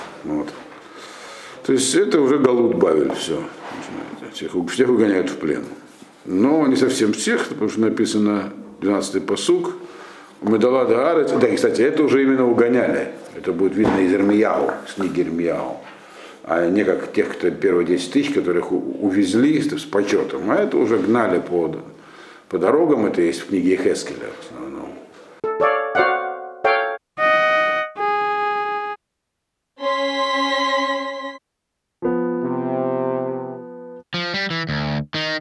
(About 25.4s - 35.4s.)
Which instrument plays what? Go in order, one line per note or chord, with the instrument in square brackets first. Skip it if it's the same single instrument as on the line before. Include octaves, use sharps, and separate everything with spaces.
[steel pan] A4
A4 C#5 D5 F5
F#4 C5 D5 F5 F#5
A4 C#5 F5 G5
[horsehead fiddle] D#5 F#5
G#4
[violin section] C#4 C6 B6
[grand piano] F3 B3
[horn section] C3
[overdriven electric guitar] F3
G3
E3
D2
D#3 D#4